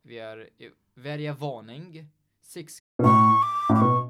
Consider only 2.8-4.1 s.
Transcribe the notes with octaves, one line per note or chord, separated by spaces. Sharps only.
B2
A2 C#6
D6
A2
D6
B2 C#6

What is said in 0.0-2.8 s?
vi är i varje våning sex